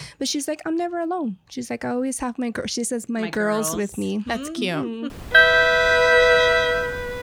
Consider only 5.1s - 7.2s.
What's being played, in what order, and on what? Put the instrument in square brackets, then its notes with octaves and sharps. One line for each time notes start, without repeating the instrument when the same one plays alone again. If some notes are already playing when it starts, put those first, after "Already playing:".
[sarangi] B4 [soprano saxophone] E5 [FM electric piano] G6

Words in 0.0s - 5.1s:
But she's like, I'm never alone. She's like, I always have my girl. She says my, My girls, girls. with me. That's cute.